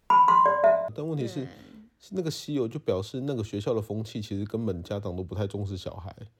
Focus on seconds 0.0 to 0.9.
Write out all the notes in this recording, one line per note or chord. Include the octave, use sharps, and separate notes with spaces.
B5
C6
D5
E5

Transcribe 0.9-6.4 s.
但问题是，是那个稀有就表示那个学校的风气，其实根本家长都不太重视小孩。